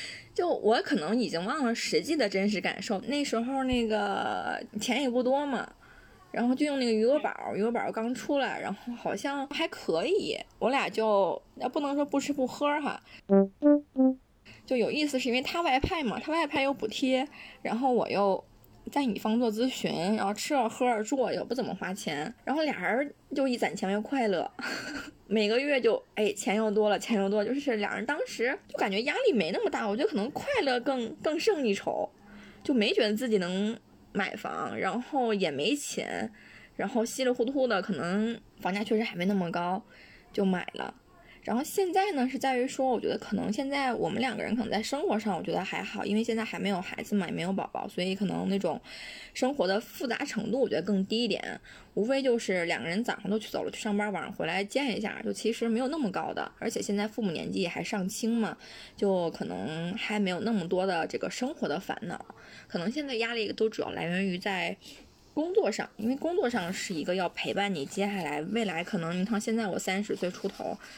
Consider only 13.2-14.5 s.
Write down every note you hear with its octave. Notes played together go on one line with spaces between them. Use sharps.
G3
D4
C4